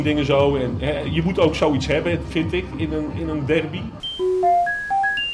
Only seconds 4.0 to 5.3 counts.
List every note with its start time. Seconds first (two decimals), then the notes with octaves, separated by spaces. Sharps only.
4.03 G7
4.19 F#4
4.43 F5
4.66 G#6
4.90 G5
5.03 G#6
5.17 F7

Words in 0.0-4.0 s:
dingen zo. En, hè, je moet ook zoiets hebben, vind ik, in een, in een derby.